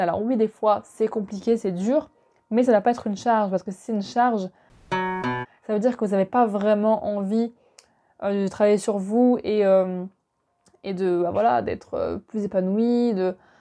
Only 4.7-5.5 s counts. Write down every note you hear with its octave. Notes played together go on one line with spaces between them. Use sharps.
F#3
B2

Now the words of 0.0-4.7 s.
Alors oui des fois c'est compliqué c'est dur mais ça doit pas être une charge parce que si c'est une charge